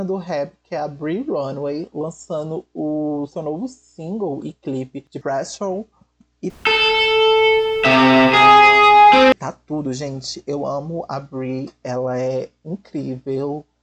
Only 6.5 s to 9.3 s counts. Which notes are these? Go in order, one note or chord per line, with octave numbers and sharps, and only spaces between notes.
A4
C3 E5
G#4
C4